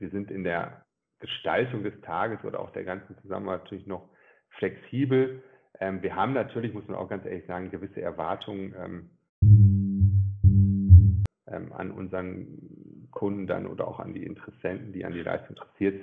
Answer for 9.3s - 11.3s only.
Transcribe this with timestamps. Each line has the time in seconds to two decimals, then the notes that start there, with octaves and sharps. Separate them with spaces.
9.42 G#2
9.53 G2
10.44 G2
10.89 F2
10.97 G2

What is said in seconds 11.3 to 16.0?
ähm, an unseren Kunden dann oder auch an die Interessenten, die an die Leistung interessiert